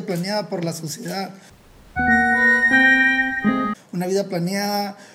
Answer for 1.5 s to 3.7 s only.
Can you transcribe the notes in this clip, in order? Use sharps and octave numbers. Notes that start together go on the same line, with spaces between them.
D#2 B3 F#5
A#3 A#6
B4
C4 G5 G6
G#3 A3 C4 G#4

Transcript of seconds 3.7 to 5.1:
una vida planeada